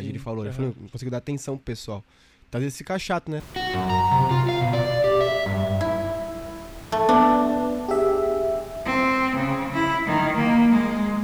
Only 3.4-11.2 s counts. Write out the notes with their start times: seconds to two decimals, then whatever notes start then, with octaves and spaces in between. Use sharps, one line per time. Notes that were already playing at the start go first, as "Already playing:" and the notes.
3.56 F#4
3.74 F#2
3.90 A#5
4.11 C3
4.31 F4
4.49 F5
4.61 B2
4.73 D5
5.04 G4
5.21 E5
5.46 G2
5.81 E4
6.92 A3
7.09 B3 D4
7.88 G4 G#4 E5
8.85 C4
9.35 C#3
9.73 E4
10.06 D#3
10.36 A#3
10.71 G#3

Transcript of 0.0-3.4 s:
Sim, ele falou, ele aham. falou, não conseguiu dar atenção pro pessoal. Então às vezes fica chato, né?